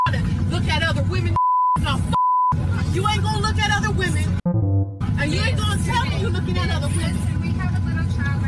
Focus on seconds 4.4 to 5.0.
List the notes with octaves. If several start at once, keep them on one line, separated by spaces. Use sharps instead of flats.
F3
A2
G2